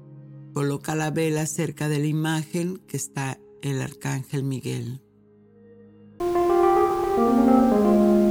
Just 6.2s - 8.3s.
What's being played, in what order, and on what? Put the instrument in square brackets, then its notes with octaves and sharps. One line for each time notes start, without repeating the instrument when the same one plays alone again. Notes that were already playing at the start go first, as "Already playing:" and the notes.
Already playing: [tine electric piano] F4
F4
G4
G4
G#4
G4
G4
A#3
C4
C#4
C4
G#3
F4